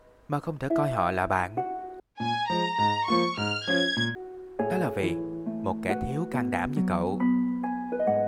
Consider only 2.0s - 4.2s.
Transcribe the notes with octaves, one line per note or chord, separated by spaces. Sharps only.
A#2 G#5
F3 G#3 A#5
G#2 A#5
F3 A#3 F4 C#6
G#2 F6
F3 C#4 F4 G#6
A#2